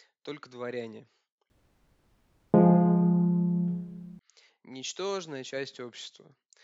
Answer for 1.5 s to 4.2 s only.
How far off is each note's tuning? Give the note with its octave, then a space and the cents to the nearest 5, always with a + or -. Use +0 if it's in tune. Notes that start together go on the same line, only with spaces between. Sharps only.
F3 +0 G#3 +0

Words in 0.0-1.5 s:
только дворяне,